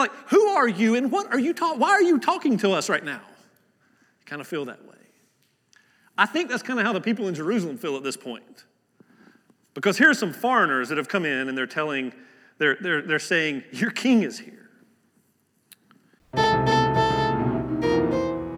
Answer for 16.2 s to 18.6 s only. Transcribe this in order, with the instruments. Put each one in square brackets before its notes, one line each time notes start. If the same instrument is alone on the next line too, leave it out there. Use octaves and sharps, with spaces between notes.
[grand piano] C3
[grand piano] C#2 C#3 [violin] A4
[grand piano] C2 C3
[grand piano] B1 B2 [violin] A4
[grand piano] B2
[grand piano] C2 C3 [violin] A4
[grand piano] C#2 C#3
A#2
B1 B2
C2 C3
D#2 D#3
[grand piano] F2 F3 [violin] A#4
[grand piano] E2 E3
D#2 D#3
[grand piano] E2 E3 [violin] C5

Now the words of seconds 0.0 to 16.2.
of like, who are you and what are you talking? Why are you talking to us right now? You kind of feel that way. I think that's kind of how the people in Jerusalem feel at this point. Because here are some foreigners that have come in and they're telling they're, they're, they're saying, Your king is here.